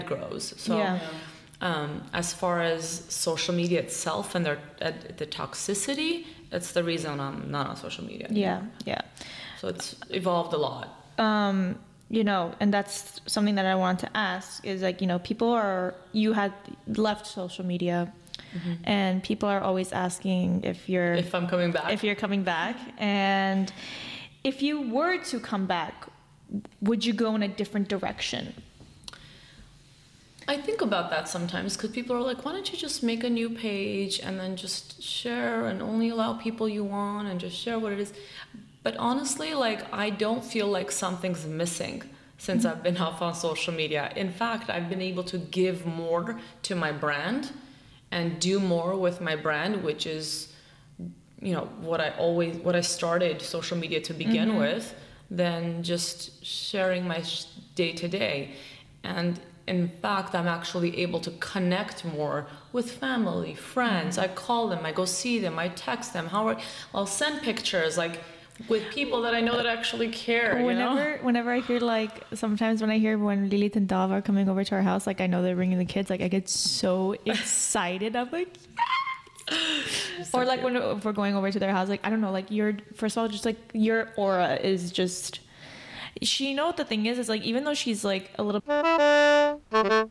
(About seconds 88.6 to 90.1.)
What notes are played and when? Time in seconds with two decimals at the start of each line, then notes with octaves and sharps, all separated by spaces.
88.69 D4
88.83 E4
88.98 D4
89.74 A3
89.84 G3
89.89 A3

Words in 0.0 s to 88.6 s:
grows. So. Yeah. Um, as far as social media itself and their uh, the toxicity, it's the reason I'm not on social media. yeah, yeah. So it's evolved a lot. um, you know, and that's something that I want to ask is like, you know, people are, you had left social media mm-hmm. and people are always asking if you're, If I'm coming back, if you're coming back. And if you were to come back, would you go in a different direction? I think about that sometimes because people are like, why don't you just make a new page and then just share and only allow people you want and just share what it is. But honestly, like, I don't feel like something's missing since I've been off on social media. In fact, I've been able to give more to my brand and do more with my brand, which is, you know, what I always, what I started social media to begin mm-hmm. with, than just sharing my day to day. And in fact, I'm actually able to connect more with family, friends. I call them, I go see them, I text them. How are, I'll send pictures like with people that I know that actually care. you know? Whenever, whenever I hear like, sometimes when I hear when Lilit and Dava are coming over to our house, like I know they're bringing the kids, like I get so excited. I'm like, or like when if we're going over to their house, like I don't know, like your first of all, just like your aura is just. She you know what the thing is is like even though she's like a little